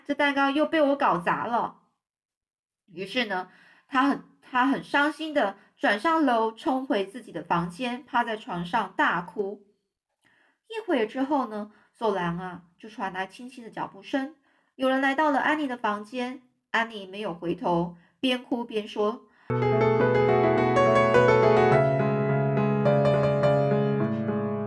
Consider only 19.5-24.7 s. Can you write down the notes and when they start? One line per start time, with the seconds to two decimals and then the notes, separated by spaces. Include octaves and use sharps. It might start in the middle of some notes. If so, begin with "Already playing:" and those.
Already playing: B2 A4
19.62 G#4
19.72 A3
19.81 A4
19.99 B2 B4
20.15 G#4
20.28 A3 F#4
20.43 E4
20.57 B2 F#4
20.76 C#5
20.86 A3
20.95 C#5
21.14 B2 B4
21.28 A4
21.43 A3 G#4
21.57 F#4
21.71 C#3 E5
21.99 G#3
22.29 C#3
22.57 G#3
22.85 C#3 D5
23.05 D5
23.14 G#3
23.23 D5
23.43 C#3 D5
23.71 G#3
24.00 A2
24.28 G#3